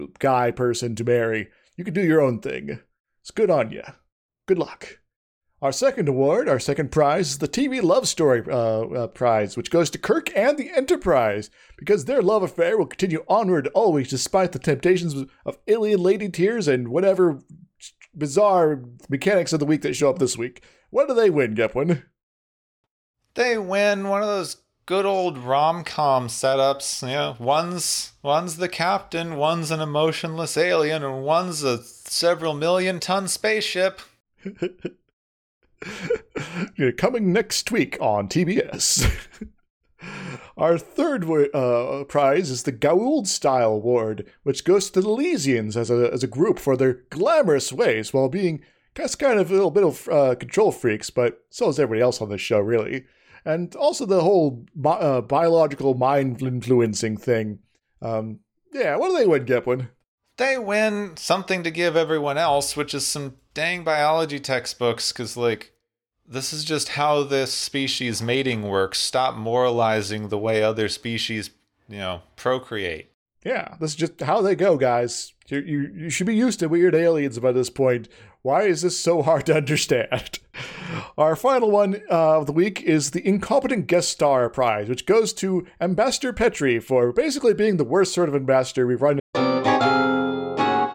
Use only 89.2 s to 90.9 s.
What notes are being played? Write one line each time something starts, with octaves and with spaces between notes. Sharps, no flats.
C3 F3 B3 D5
C4 D#4 G4 G#4 C#5
F2 C3 G#4 F5
D#2 A2 C#4 F#4 G#4 F#5